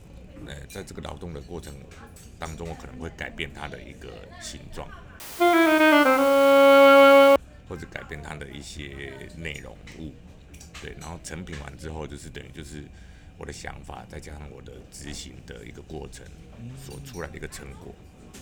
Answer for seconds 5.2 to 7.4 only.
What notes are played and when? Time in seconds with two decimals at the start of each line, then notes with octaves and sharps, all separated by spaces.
5.41 F4
5.54 E4
5.67 D#4
5.80 D#4
5.92 D4
6.05 C4
6.17 C#4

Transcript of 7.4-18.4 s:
或者改变它的一些内容物，对，然后成品完之后，就是等于就是我的想法，再加上我的执行的一个过程所出来的一个成果，